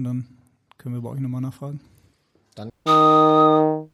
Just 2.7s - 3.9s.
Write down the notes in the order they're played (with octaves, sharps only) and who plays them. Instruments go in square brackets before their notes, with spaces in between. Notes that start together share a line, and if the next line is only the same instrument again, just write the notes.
[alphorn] D#3 [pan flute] D#6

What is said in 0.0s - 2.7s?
dann können wir bei euch nochmal nachfragen. Dann